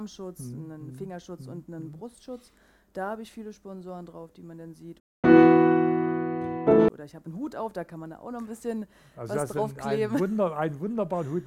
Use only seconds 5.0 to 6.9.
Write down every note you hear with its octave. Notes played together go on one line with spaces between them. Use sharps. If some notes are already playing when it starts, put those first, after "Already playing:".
E3 B3 F#4
E3 A3 E4 A4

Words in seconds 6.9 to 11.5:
Oder ich habe einen Hut auf, da kann man auch noch ein bisschen also was draufkleben. Ein, Wunder, einen wunderbaren Hut.